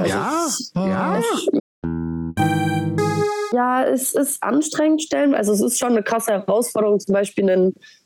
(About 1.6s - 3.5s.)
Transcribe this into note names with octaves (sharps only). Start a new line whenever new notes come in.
E2
G#2 D#3 E3 G5
G#4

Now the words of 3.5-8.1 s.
Ja, es ist anstrengend stellen. Also es ist schon eine krasse Herausforderung, zum Beispiel einen,